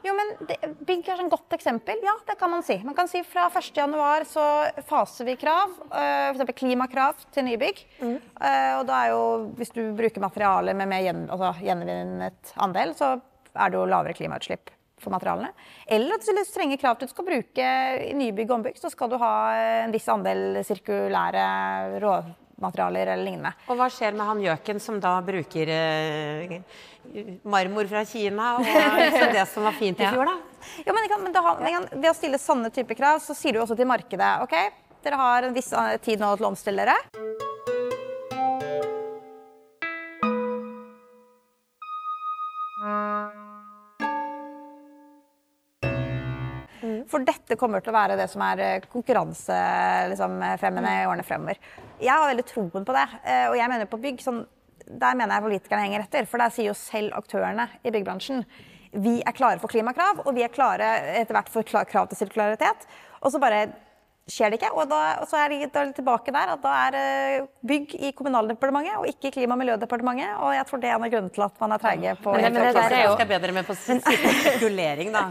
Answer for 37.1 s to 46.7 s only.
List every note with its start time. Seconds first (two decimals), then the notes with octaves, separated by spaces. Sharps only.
37.14 A3
37.40 C#5
37.67 B3
37.91 C5
38.31 C4
38.60 D3
38.82 G#4
39.82 E4
40.23 A3 B4 D#6
41.82 D#6
42.80 G#3
44.00 D4 C#5 A5
45.83 C2 B2 C#5 E7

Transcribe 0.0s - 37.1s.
Jo, men det, Bygg er et godt eksempel. Ja, det kan man si. Man kan si Fra 1.1 så faser vi krav, uh, f.eks. klimakrav til nybygg. Mm. Uh, og da er jo, Hvis du bruker materialer med mer gjen, altså, gjenvinnet andel, så er det jo lavere klimautslipp for materialene. Eller at du strenge krav til at du skal bruke i nybygg og ombygg, så skal du ha en viss andel sirkulære råmaterialer eller lignende. Og hva skjer med han gjøken som da bruker eh, marmor fra Kina og liksom det som var fint i fjor, da? Ja, men, kan, men da, Ved å stille sånne typer krav, så sier du også til markedet ok, dere har en viss eh, tid nå til å omstille dere.